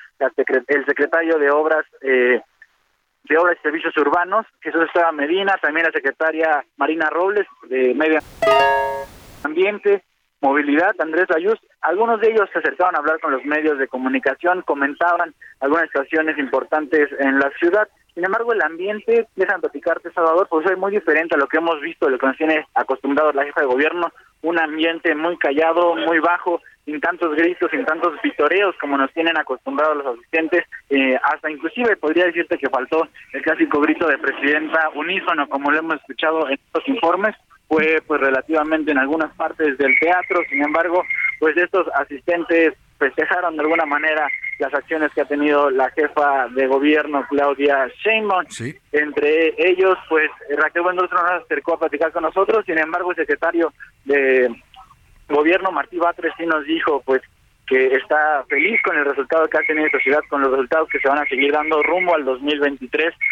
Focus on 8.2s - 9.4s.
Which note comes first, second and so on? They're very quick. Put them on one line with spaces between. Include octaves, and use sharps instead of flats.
E5 G#4 A#5 F5 C#5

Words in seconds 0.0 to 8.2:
la secre- el secretario de Obras eh, de Obras y Servicios Urbanos, Jesús Esteban Medina, también la secretaria Marina Robles de Medio